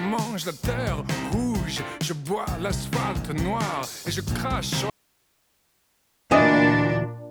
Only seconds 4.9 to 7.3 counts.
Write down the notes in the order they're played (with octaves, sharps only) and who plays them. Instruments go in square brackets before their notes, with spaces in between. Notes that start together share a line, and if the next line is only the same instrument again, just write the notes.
[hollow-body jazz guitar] D2 E3 D#5 [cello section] A#2 D4